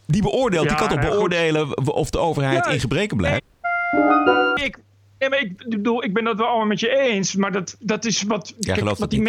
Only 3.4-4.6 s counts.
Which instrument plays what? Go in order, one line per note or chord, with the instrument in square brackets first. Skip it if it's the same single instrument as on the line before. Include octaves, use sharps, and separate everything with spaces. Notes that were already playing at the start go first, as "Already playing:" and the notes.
[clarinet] F5
[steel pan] D4 D#4 G#4
F#5 D#6
[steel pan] F#4 B4 F#5 [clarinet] F6